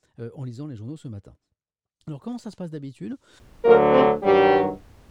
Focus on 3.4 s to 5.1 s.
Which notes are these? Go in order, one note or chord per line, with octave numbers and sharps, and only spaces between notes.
D2 D3 F#3 A#3 A#4
C3 C4
G2 D#3 F#3 G3 G4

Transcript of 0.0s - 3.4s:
en lisant les journaux ce matin. Alors comment ça se passe d'habitude?